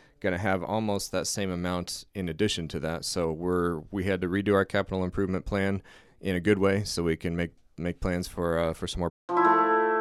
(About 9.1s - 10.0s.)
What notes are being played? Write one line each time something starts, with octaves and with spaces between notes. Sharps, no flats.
F3
E4
A3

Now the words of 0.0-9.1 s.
going to have almost that same amount in addition to that. So we're we had to redo our capital improvement plan in a good way, so we can make make plans for uh, for some more